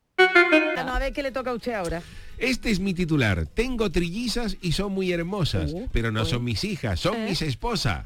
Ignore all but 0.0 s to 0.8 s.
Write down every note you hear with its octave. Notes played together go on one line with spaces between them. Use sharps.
F#4
F4
D#4